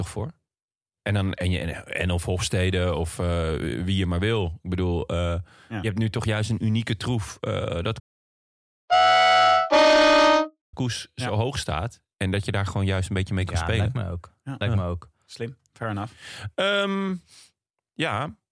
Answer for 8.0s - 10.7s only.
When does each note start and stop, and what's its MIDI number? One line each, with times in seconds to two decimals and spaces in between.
8.92 9.63 76
8.92 9.63 78
9.73 10.39 62
9.73 10.39 63
9.73 10.39 75